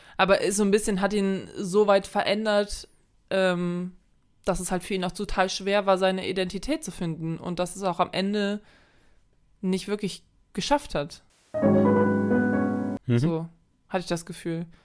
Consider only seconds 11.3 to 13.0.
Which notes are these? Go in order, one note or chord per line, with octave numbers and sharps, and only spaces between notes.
D#5
G#2 D#3 F#3 C#4 C#5
C#4 C#5
B4 B5
B4 B5
B3 B4
C#4 C#5